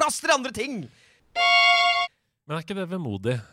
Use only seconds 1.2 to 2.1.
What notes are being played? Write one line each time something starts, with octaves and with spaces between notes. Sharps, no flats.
F5 C#6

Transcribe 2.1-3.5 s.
Men er ikke det vemodig?